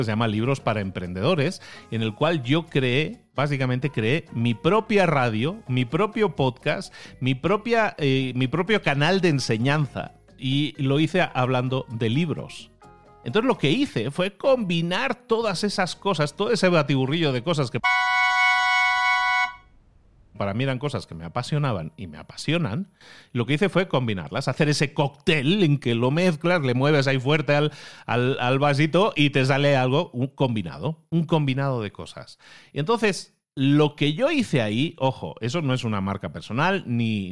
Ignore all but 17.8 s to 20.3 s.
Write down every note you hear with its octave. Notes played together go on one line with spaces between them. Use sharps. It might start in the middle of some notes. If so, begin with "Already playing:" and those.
F#5 B5 C#6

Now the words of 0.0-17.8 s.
se llama Libros para Emprendedores, en el cual yo creé, básicamente creé mi propia radio, mi propio podcast, mi, propia, eh, mi propio canal de enseñanza y lo hice hablando de libros. Entonces lo que hice fue combinar todas esas cosas, todo ese batiburrillo de cosas que